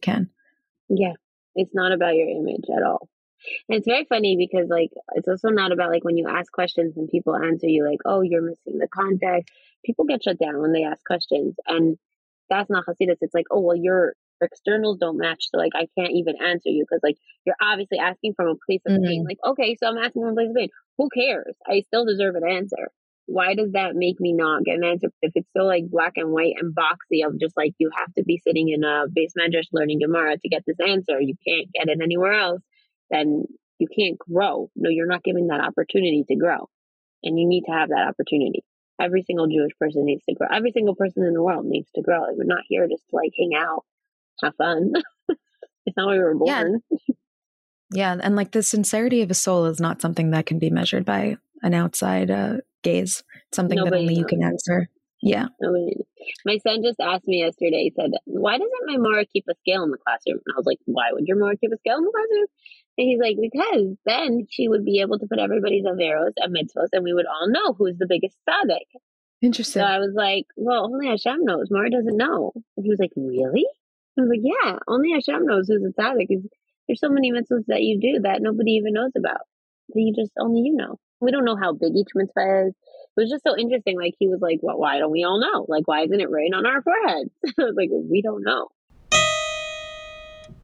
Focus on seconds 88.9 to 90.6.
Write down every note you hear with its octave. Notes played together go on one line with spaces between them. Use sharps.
D#5 E5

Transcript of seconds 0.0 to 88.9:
can. Yeah. It's not about your image at all. And it's very funny because like it's also not about like when you ask questions and people answer you like, oh, you're missing the context. People get shut down when they ask questions. And that's not Hasidus. It's like, oh well your externals don't match. So like I can't even answer you because like you're obviously asking from a place of pain. Mhm. Like, okay, so I'm asking from a place of pain. Who cares? I still deserve an answer. Why does that make me not get an answer if it's so like black and white and boxy of just like you have to be sitting in a basement medrash learning Gemara to get this answer. You can't get it anywhere else. Then you can't grow. No, you're not given that opportunity to grow, and you need to have that opportunity. Every single Jewish person needs to grow. Every single person in the world needs to grow. Like, We're not here just to like hang out, have fun. it's not why we were born. Yeah, and like the sincerity of a soul is not something that can be measured by an outside uh, gaze. It's something that Nobody only you can answer. Yeah. Nobody- My son just asked me yesterday, he said, Why doesn't my Mora keep a scale in the classroom? And I was like, Why would your Mora keep a scale in the classroom? And he's like, Because then she would be able to put everybody's averos and mitzvos and we would all know who's the biggest tzaddik. Interesting. So I was like, Well, only Hashem knows. Mora doesn't know. And he was like, Really? I was like, Yeah, only Hashem knows who's a tzaddik. Is There's so many mitzvahs that you do that nobody even knows about. That you just, only you know. We don't know how big each mitzvah is it was just so interesting. Like he was like, "Well, why don't we all know? Like, why isn't it written on our foreheads?" I was like, "We don't know."